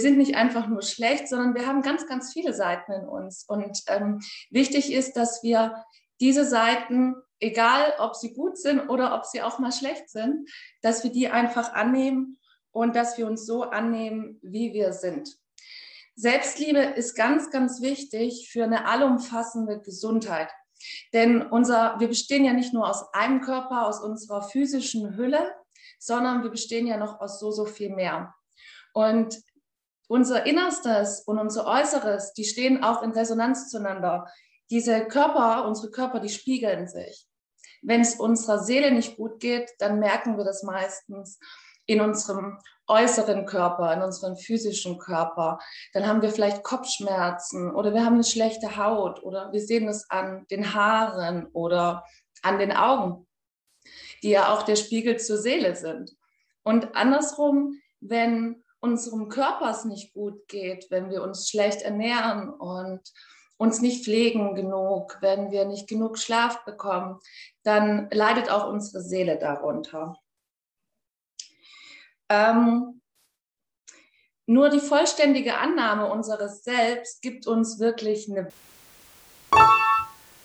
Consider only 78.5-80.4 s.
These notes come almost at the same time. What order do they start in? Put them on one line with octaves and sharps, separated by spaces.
C#6 A5 E6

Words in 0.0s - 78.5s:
sind nicht einfach nur schlecht, sondern wir haben ganz, ganz viele Seiten in uns. Und ähm, wichtig ist, dass wir diese Seiten, egal ob sie gut sind oder ob sie auch mal schlecht sind, dass wir die einfach annehmen und dass wir uns so annehmen, wie wir sind. Selbstliebe ist ganz, ganz wichtig für eine allumfassende Gesundheit. Denn unser, wir bestehen ja nicht nur aus einem Körper, aus unserer physischen Hülle, sondern wir bestehen ja noch aus so, so viel mehr. Und unser Innerstes und unser Äußeres, die stehen auch in Resonanz zueinander. Diese Körper, unsere Körper, die spiegeln sich. Wenn es unserer Seele nicht gut geht, dann merken wir das meistens in unserem äußeren Körper, in unserem physischen Körper. Dann haben wir vielleicht Kopfschmerzen oder wir haben eine schlechte Haut oder wir sehen es an den Haaren oder an den Augen die ja auch der Spiegel zur Seele sind. Und andersrum, wenn unserem Körper es nicht gut geht, wenn wir uns schlecht ernähren und uns nicht pflegen genug, wenn wir nicht genug Schlaf bekommen, dann leidet auch unsere Seele darunter. Ähm, nur die vollständige Annahme unseres Selbst gibt uns wirklich eine